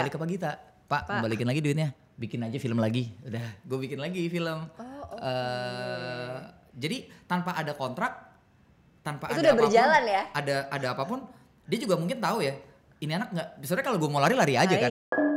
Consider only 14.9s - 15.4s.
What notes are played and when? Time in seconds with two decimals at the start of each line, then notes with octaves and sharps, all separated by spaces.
15.12 D5
15.18 D4 D#5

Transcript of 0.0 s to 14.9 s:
balik ke Pak Gita, Pak, Pak. mau balikin lagi duitnya, bikin aja film lagi. Udah, gue bikin lagi film. Oh, oke. Eh, jadi tanpa ada kontrak, tanpa Itu ada udah apa pun, berjalan ya? Ada ada apa pun, dia juga mungkin tahu ya. Ini anak nggak, sebenarnya kalau gue mau lari lari aja Ah, kan.